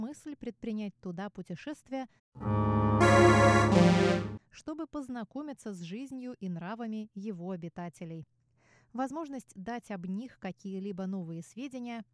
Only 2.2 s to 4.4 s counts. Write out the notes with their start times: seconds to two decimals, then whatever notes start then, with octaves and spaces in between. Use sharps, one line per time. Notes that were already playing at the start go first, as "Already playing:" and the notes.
2.38 D2 G#2
3.00 F4 C#5 B6
3.72 F3 G3